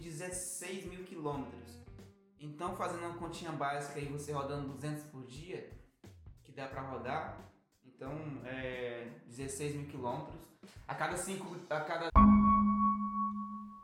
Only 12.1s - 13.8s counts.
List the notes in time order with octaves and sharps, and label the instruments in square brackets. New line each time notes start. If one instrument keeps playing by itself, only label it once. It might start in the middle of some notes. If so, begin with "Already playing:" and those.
[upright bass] G#3 [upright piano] C#6